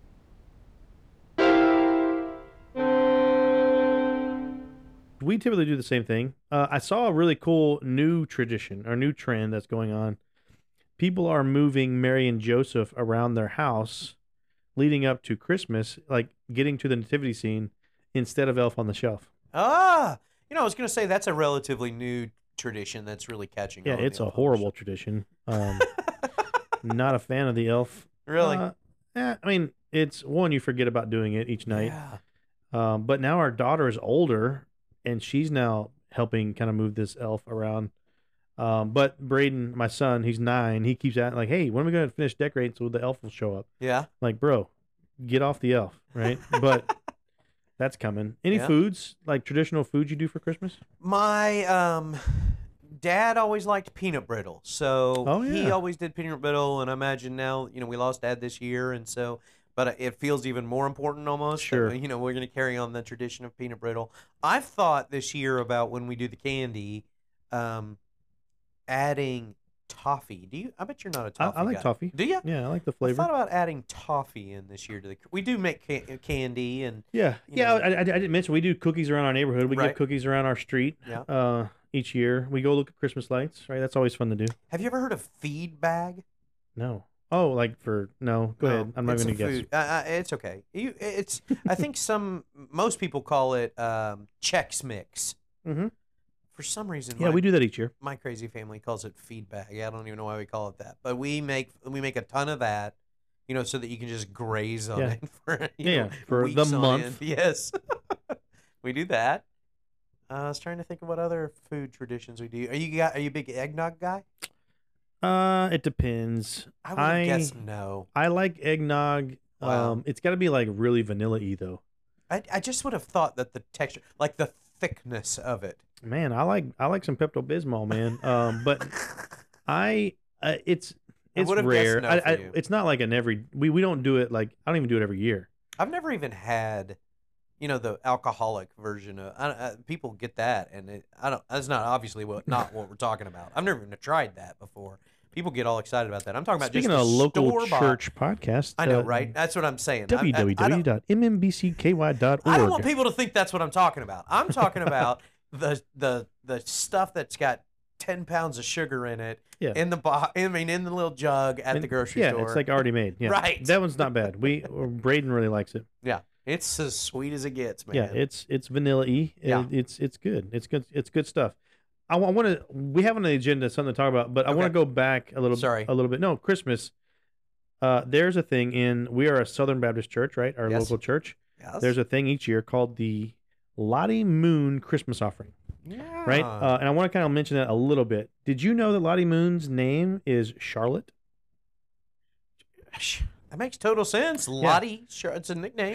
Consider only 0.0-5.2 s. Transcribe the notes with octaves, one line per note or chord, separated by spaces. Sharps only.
E4 G4 A#4 C5 E5 F5
D3 C4